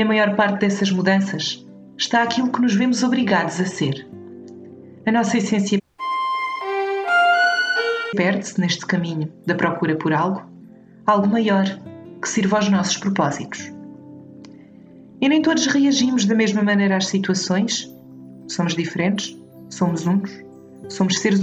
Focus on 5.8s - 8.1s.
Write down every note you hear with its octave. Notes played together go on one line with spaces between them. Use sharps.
C6
G4
F5 F6
F#6
A#4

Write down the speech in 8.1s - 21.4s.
perde-se neste caminho da procura por algo, algo maior, que sirva aos nossos propósitos. E nem todos reagimos da mesma maneira às situações. Somos diferentes, somos uns, somos seres